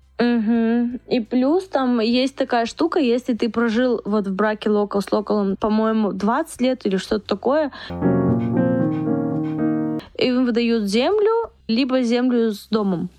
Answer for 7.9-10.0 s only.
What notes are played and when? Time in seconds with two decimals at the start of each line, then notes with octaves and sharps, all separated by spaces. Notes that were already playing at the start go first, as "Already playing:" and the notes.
Already playing: F2
8.02 C3 F#3 A#3 C#4
8.28 A#2
8.53 F3 C4
8.80 D#3
9.06 A#3 C#4
9.31 D#3
9.58 A#3 D#4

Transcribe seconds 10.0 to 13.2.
им выдают землю, либо землю с домом.